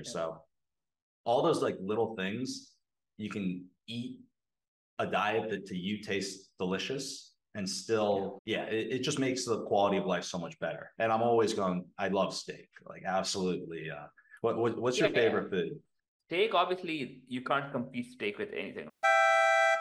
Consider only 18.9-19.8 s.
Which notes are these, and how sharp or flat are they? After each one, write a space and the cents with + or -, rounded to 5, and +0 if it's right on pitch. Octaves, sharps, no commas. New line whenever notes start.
E5 +10 G5 +0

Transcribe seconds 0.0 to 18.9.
Yeah. So all those like little things you can eat a diet that to you tastes delicious and still yeah it, it just makes the quality of life so much better and i'm always going i love steak like absolutely uh what, what what's your Yeah. favorite food Steak, obviously, you can't compete steak with anything.